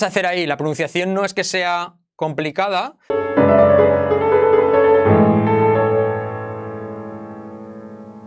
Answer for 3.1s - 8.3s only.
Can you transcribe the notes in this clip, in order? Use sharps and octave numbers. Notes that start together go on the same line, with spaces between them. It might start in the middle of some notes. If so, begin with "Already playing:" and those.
Already playing: F#2 G#4 A4 C#5
F#2 C#3 G#3 B4 D5
E5
D5
C#5
G#4 B4
G#4
A4
G#4 B4
A4
G#4
B4
A4
A4 C#5
A4
A4
A2 E3 G#3 G#4
A4
A4
A4 C#5